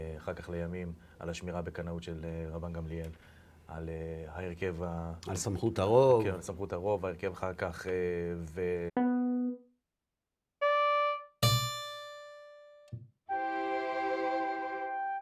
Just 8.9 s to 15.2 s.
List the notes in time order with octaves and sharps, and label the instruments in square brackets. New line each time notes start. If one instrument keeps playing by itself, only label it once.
[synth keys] B3
[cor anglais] D5
[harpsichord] D5
[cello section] E4 G4 C5 [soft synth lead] G5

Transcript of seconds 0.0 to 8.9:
אחר כך לימים על השמירה בקנאות של uh, רבן גמליאל, על ההרכב ה... על סמכות הרוב. כן, על סמכות הרוב, ההרכב אחר כך,